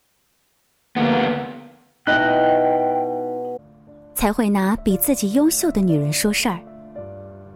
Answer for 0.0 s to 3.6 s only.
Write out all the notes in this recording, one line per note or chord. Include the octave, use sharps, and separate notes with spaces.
D2 A#3 B3
B2 D#4 E4 D#5 G5 B5 F#6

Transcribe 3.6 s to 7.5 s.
才会拿比自己优秀的女人说事儿。